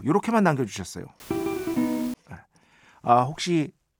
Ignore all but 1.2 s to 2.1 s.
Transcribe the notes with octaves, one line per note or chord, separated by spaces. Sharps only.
E4 G4
G4
F#4
E4
B3 D#4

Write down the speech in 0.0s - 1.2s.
이렇게만 남겨주셨어요.